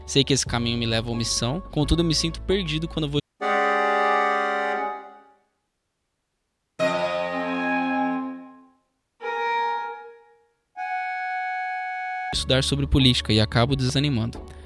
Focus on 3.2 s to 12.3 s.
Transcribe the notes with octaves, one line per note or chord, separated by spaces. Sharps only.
G#3 C#4 G4 G#4 D5 F#5
F2 D#5
C4 G#5
A#4 G#5
F#5 G#5